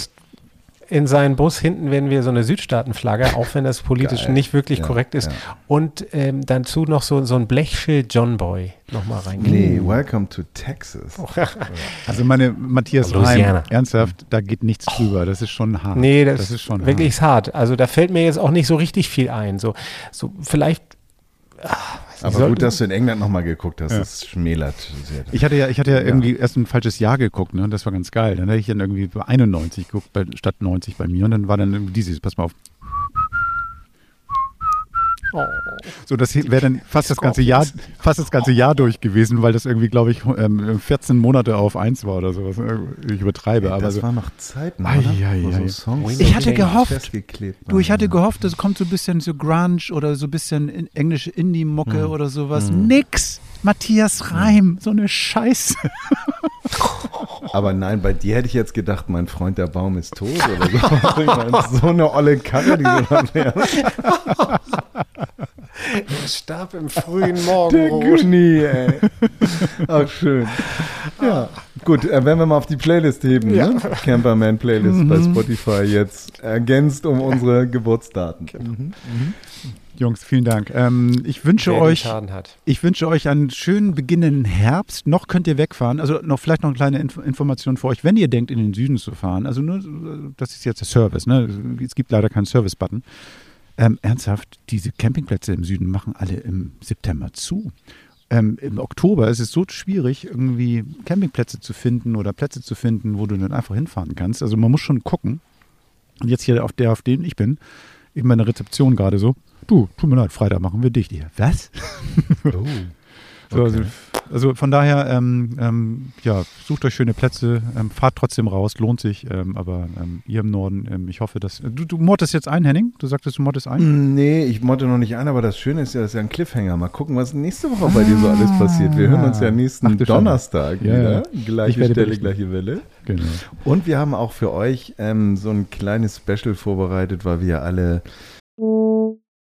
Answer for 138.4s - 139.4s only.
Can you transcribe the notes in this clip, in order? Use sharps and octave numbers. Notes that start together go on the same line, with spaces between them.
A3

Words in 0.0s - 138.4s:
jetzt in seinen Bus hinten werden wir so eine Südstaatenflagge, auch wenn das politisch Geil. nicht wirklich Ja, korrekt ist. ja. Und ähm, dazu noch so, so ein Blechschild John Boy nochmal reingehen. Nee, welcome to Texas. Also meine Matthias. Reim, ernsthaft, da geht nichts drüber, das ist schon hart. Nee, das, ist schon wirklich hart. Also da fällt mir jetzt auch nicht so richtig viel ein. So, so vielleicht. Aber gut, dass du in England nochmal geguckt hast, Ja. das schmälert sehr. Ich hatte ja, ich hatte ja irgendwie erst ein falsches Jahr geguckt, ne? Das war ganz geil. Dann hätte ich dann irgendwie bei 91 geguckt, bei, statt 90 bei mir. Und dann war dann irgendwie dieses, pass mal auf. So, das wäre dann fast das ganze Jahr, fast das ganze Jahr durch gewesen, weil das irgendwie, glaube ich, ähm, 14 Monate auf eins war oder sowas. Ich übertreibe, aber das so. war noch Wo ei. so Songs Ich hatte so gehofft, Du, ich hatte ja. gehofft, es kommt so ein bisschen so Grunge oder so ein bisschen in englische Indie-Mucke Hm. oder sowas. Nix. Matthias Reim, so eine Scheiße. Aber nein, bei dir hätte ich jetzt gedacht, mein Freund der Baum ist tot oder so. So eine olle Karre, die du fährst. Starb im frühen Der Morgenrot. Guni, ey. Ach, schön. Ja, gut, äh, wenn wir mal auf die Playlist heben, ne? Camperman Playlist Mhm. bei Spotify jetzt ergänzt um unsere Geburtsdaten. Mhm. Jungs, vielen Dank. Ähm, ich wünsche Wer euch, Schaden hat. ich wünsche euch einen schönen beginnenden Herbst. Noch könnt ihr wegfahren. Also noch vielleicht noch eine kleine Inf Information für euch, wenn ihr denkt, in den Süden zu fahren. Also nur, das ist jetzt der Service. Ne? Es gibt leider keinen Service-Button. Ähm, ernsthaft, diese Campingplätze im Süden machen alle im September zu. Ähm, Im Oktober ist es so schwierig, irgendwie Campingplätze zu finden oder Plätze zu finden, wo du dann einfach hinfahren kannst. Also man muss schon gucken. Und jetzt hier auf der, auf dem ich bin, eben meine Rezeption gerade so, du, tut mir leid, Freitag machen wir dicht hier. Was? Oh. So, also, also von daher, ähm, ähm, ja, sucht euch schöne Plätze, ähm, fahrt trotzdem raus, lohnt sich, ähm, aber ähm, ihr im Norden, ähm, ich hoffe, dass. Du, du mottest jetzt ein, Henning? Du sagtest, du mottest ein? Nee, ich motte noch nicht ein, aber das Schöne ist ja, das ist ja ein Cliffhanger. Mal gucken, was nächste Woche bei dir so alles passiert. Wir hören uns ja nächsten Ach. Donnerstag Ja, wieder. ja. Ich Gleiche Stelle, berichten. gleiche Welle. Genau. Und wir haben auch für euch so ein kleines Special vorbereitet, weil wir alle